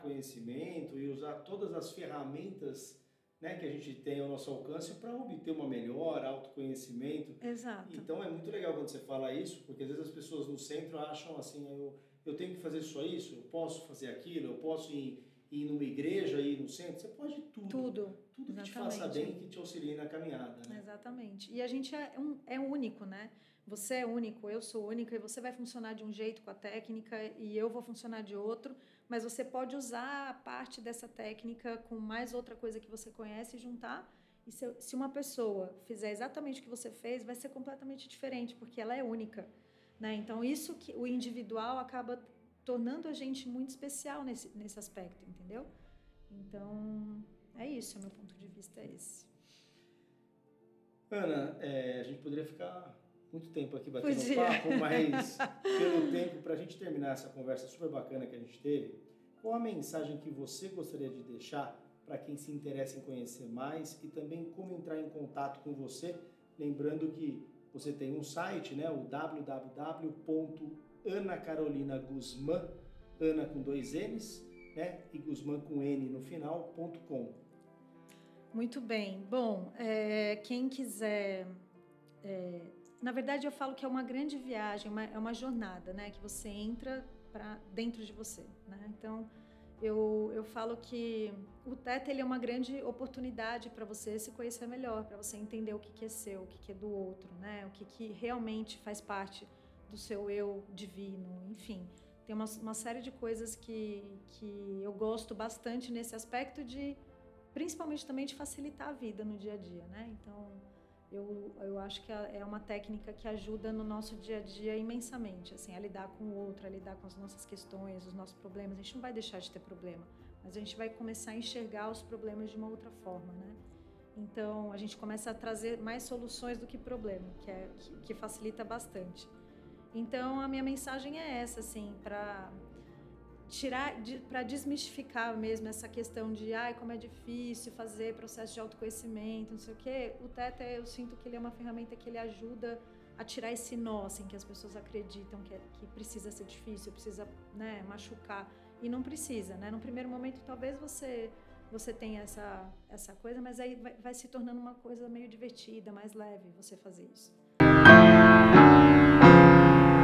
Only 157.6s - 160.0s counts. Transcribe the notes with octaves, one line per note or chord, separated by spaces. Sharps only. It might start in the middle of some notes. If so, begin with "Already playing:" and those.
Already playing: F2 C3 D#3
A2 F3 A3 G6
F#2 D3 F#3
E2 C#3 F3